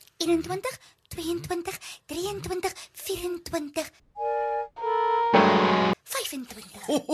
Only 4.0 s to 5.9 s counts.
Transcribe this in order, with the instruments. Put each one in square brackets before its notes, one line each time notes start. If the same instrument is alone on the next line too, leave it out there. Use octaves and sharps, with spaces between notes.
[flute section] A#4 D5 G#5
[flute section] A4 B5 [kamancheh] A#4
[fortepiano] G2 A3 [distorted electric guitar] F#3 G#3 [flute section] B4